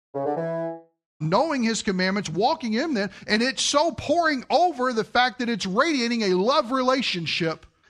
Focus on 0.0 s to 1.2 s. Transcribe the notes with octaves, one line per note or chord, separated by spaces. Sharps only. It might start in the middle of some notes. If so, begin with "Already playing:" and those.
C#3
D3
E3